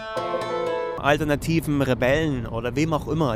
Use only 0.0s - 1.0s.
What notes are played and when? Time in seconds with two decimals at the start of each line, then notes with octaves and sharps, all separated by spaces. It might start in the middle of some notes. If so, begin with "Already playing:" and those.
Already playing: A3
0.16 F3 C5
0.33 C5
0.41 A4
0.50 B4
0.67 E4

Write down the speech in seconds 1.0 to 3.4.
alternativen Rebellen oder wem auch immer,